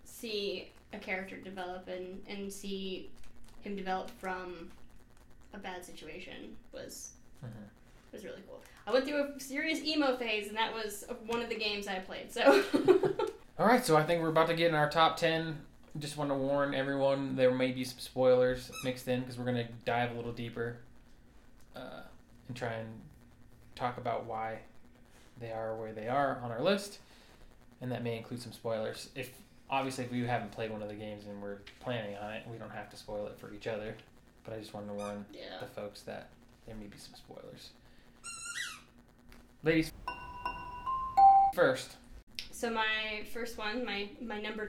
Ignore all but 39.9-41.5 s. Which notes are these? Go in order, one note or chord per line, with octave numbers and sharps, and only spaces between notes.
B5
B5
C6
G5